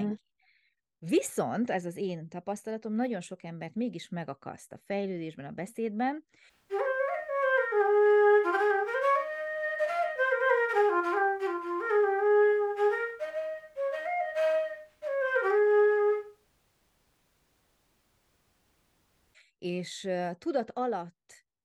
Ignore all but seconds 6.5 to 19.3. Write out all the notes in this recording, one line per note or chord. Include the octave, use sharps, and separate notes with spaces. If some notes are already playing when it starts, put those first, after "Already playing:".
G4
C#5
C5
C#5
F5
D#5
C#5
C5
A#4
G#4
G4
G#4
F4
G4
G#4
G4
G#4
A#4
C5
C#5
D#5
D#5
F5
D#5
C5
A#4
C5
A#4
A#4
G#4
F4
F4
G#4
G4
G4
F4
F4
A#4
G#4
G4
G#4
G#4
A#4
D#5
D#5
C#5
D#5
F5
D#5
D#5
D#5
C#5
C5
A#4
G4
G#4